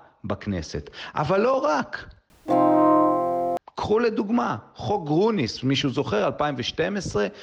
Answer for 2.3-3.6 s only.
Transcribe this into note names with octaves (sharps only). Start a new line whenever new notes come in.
C3 F3 C4 D#4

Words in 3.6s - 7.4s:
קחו לדוגמה, חוק גרוניס, מישהו זוכר, 2012,